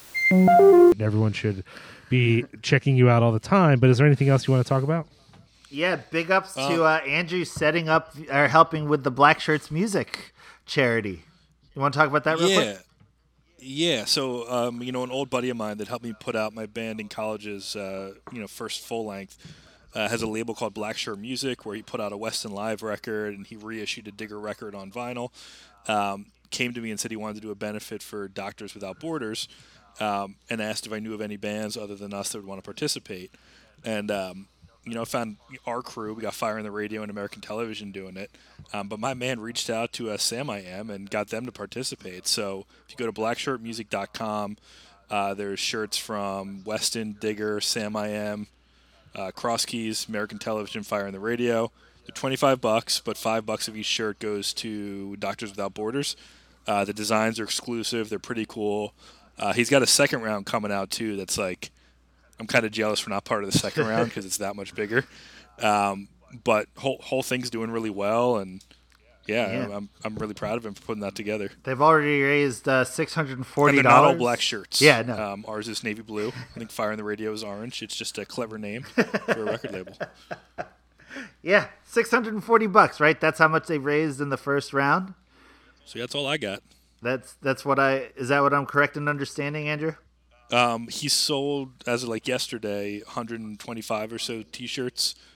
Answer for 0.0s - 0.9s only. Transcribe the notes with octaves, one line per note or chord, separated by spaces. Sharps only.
C7
F#3
F5
G4
F4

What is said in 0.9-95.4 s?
and everyone should be checking you out all the time. But is there anything else you want to talk about? Yeah, big ups to uh, Andrew setting up or helping with the Black Shirts Music charity. You want to talk about that real yeah. quick? Yeah, so um, you know, an old buddy of mine that helped me put out my band in college's uh, you know first full length uh, has a label called Black Shirt Music where he put out a Weston Live record and he reissued a Digger record on vinyl. Um, came to me and said he wanted to do a benefit for Doctors Without Borders, um, and asked if I knew of any bands other than us that would want to participate. And um, you know, found our crew. We got Fire in the Radio and American Television doing it. Um, but my man reached out to uh, Sam I Am and got them to participate. So if you go to blackshirtmusic.com, uh, there's shirts from Weston, Digger, Sam I Am, uh, Cross Keys, American Television, Fire in the Radio. They're 25 bucks, but five bucks of each shirt goes to Doctors Without Borders. Uh, the designs are exclusive. They're pretty cool. Uh, he's got a second round coming out too. That's like I'm kind of jealous we're not part of the second round because it's that much bigger. Um, but whole whole thing's doing really well, and yeah, Yeah. I'm I'm really proud of him for putting that together. They've already raised uh, six hundred and And they're not all black shirts. Yeah, no. Um, ours is navy blue. I think Fire in the Radio is orange. It's just a clever name for a record label. Yeah, six hundred and forty bucks. Right, that's how much they've raised in the first round. So that's all I got. That's that's what I is that what I'm correct in understanding, Andrew? Um, he sold as of like yesterday 125 or so T-shirts,